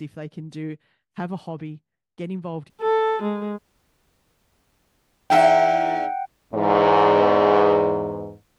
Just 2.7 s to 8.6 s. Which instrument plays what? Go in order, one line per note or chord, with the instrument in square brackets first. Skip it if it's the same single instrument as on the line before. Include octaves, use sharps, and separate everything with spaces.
[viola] A4
G#3
[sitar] E2 D#4 E5 [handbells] F#5 G5
[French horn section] E2 G#2